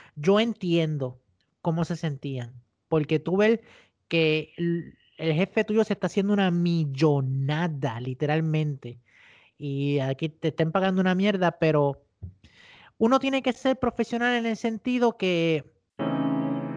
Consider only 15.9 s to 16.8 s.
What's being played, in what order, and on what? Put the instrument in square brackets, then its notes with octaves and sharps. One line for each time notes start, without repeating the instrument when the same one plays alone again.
[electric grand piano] C#3 E3 A3 C4 D#4 [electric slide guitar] C#4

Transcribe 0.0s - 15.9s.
Yo entiendo cómo se sentían, porque tú ves que el jefe tuyo se está haciendo una millonada, literalmente, y aquí te estén pagando una mierda, pero uno tiene que ser profesional en el sentido que,